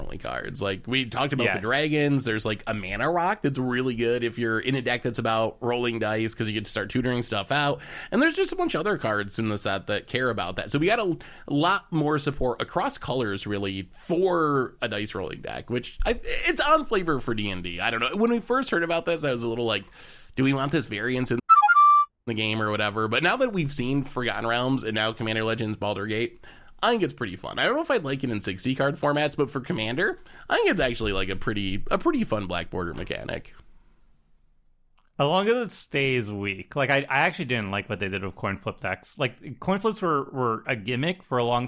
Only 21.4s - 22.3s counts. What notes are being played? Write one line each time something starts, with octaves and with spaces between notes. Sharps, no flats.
E6
D6
G#5
F6
D6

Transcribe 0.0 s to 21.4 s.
rolling cards. Like we talked about the dragons. There's like a mana rock that's really good if you're in a deck that's about rolling dice because you get to start tutoring stuff out. And there's just a bunch of other cards in the set that care about that. So we got a, lot more support across colors really for a dice rolling deck, which I, it's on flavor for D and I don't know. When we first heard about this, I was a little like. Do we want this variance in